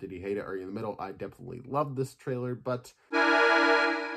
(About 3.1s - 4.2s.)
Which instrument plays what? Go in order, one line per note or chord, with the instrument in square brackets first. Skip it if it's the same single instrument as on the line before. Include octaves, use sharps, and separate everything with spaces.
[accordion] D4 E4 A#4 G#5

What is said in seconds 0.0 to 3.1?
Did you hate it? Are you in the middle? I definitely loved this trailer, but